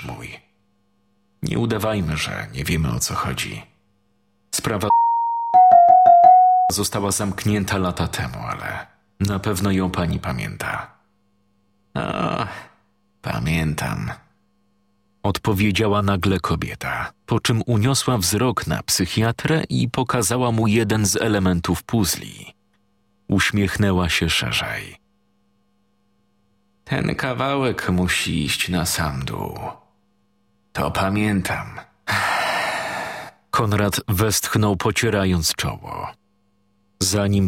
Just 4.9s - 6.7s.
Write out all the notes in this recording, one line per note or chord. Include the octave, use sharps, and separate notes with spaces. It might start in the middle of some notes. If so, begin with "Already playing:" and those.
Already playing: A#5
F#5
F5
F#5
F5
F#5